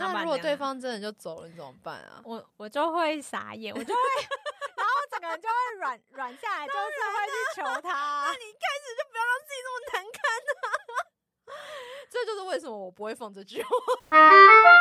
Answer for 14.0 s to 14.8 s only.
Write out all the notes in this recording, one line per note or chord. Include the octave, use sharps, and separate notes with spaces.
D#4
G4
A4
F5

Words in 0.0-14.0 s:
那如果对方真的就走了，你怎么办啊？我我就会傻眼，我就会，然后整个人就会软软下来，就是会去求他。那你一开始就不要让自己那么难堪啊！这就是为什么我不会放这句话。